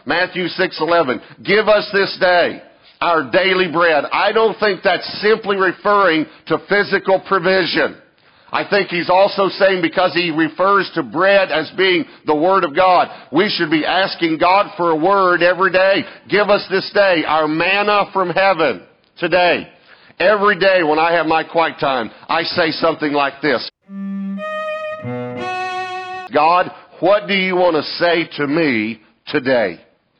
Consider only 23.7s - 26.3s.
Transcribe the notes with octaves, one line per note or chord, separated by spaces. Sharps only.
G3
D#5
B2
F#4